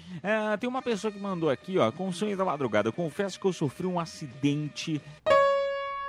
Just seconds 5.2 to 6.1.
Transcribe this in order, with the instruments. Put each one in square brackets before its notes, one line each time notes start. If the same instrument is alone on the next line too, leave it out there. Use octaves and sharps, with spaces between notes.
[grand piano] D#5
C#5